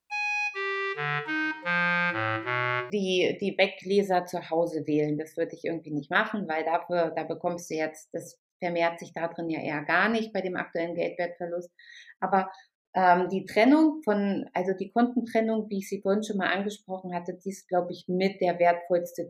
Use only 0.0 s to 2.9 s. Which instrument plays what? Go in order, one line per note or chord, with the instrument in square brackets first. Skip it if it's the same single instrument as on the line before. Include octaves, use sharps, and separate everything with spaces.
[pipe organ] G#5
G4
D3
D#4
F3
A2
B2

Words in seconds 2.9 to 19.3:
die, die Weggläser zu Hause wählen. Das würde ich irgendwie nicht machen, weil dafür, da bekommst du jetzt, das vermehrt sich da drin ja eher gar nicht bei dem aktuellen Geldwertverlust. Aber ähm, die Trennung von, also die Kontentrennung, wie ich sie vorhin schon mal angesprochen hatte, die ist, glaube ich, mit der wertvollste